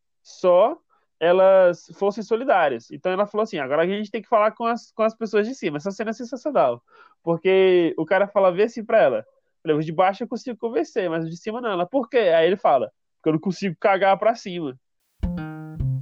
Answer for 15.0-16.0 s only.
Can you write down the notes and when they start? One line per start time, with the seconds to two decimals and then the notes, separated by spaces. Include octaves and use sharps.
15.23 F3
15.37 D#3
15.80 C3